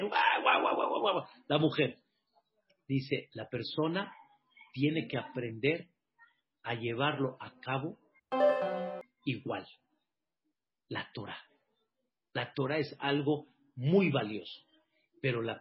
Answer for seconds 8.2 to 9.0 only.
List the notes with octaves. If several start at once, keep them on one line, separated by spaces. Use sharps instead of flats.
C4 C5
D5
C5
F#3